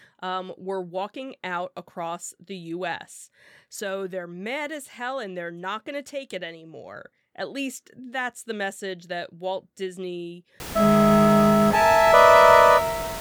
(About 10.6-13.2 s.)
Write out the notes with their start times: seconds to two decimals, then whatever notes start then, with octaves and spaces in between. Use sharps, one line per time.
10.75 D#3 G#3 E5
11.73 A#4 E5 G#5 A5
12.13 B4 D5 D#5